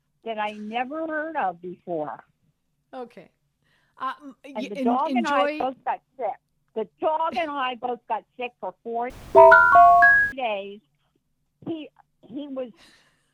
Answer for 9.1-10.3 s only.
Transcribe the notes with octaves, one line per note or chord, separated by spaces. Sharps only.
G4 E5 A#5 B5
B5 F6 F#6
F5 C#6
G#6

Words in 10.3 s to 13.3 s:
days. He he was